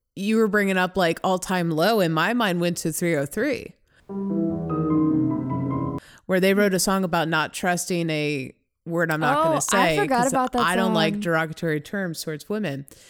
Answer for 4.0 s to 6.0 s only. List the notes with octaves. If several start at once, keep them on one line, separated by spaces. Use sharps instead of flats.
G3
E3
E2
D#3 D#6
F#1 C6
C3
C3 B5
F#1 B5
E2 C6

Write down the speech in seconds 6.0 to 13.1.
where they wrote a song about not trusting a word I'm not Oh, going to say. forgot 'cause about that I don't like derogatory terms towards women,